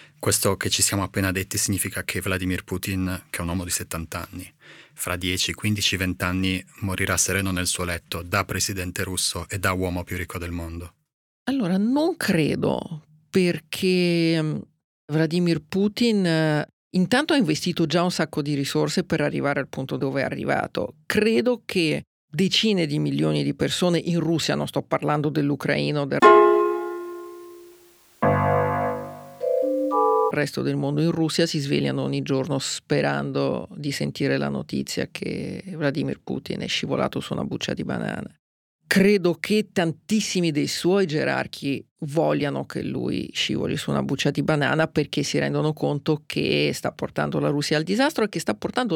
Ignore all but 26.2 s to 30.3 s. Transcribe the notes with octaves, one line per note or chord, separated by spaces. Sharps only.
F4 G#4 E5
G1
B4 C5 D5 E5
D4 C5
A4 B4 G#5 B5 D6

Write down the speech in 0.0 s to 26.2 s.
questo che ci siamo appena detti significa che Vladimir Putin, che è un uomo di 70 anni, fra 10, 15, 20 anni morirà sereno nel suo letto da presidente russo e da uomo più ricco del mondo? Allora, non credo, perché mm, Vladimir Putin eh, intanto ha investito già un sacco di risorse per arrivare al punto dove è arrivato. Credo che decine di milioni di persone in Russia, non sto parlando dell'Ucraina o del